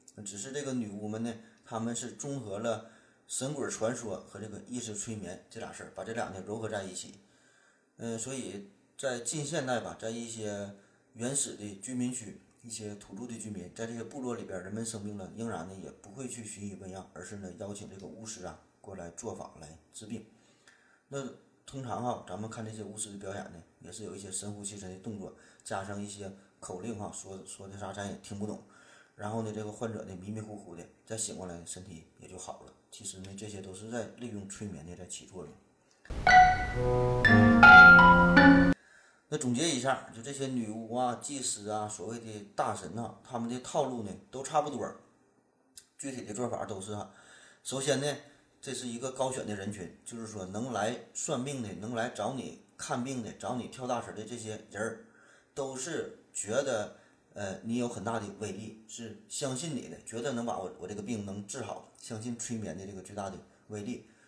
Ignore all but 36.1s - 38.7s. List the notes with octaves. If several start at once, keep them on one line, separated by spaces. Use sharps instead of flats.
F#5 F#6 B6
B2
G#2 A#3 A6
F2 F#5 G#5 F6
B5
C#4 F#6 A6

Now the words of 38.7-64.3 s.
那总结一下，就这些女巫啊、祭司啊、所谓的大神呐，他们的套路呢都差不多。具体的做法都是哈，首先呢，这是一个高选的人群，就是说能来算命的、能来找你看病的、找你跳大神的这些人儿，都是觉得呃你有很大的威力，是相信你的，觉得能把我我这个病能治好，相信催眠的这个巨大的威力。